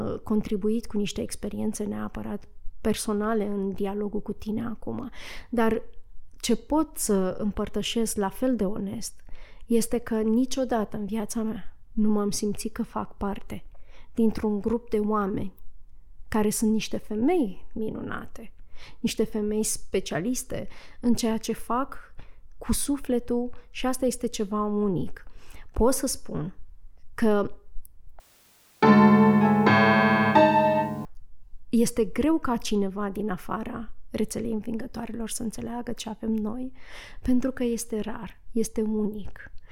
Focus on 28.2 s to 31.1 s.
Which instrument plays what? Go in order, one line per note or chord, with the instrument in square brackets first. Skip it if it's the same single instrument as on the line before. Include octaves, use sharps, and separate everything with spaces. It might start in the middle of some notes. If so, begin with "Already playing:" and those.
[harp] D2 G#2 [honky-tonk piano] A4
[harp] G#4 E5
[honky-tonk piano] A2
D#4 A5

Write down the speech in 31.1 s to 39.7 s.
este greu ca cineva din afara rețelei învingătoarelor să înțeleagă ce avem noi, pentru că este rar, este unic.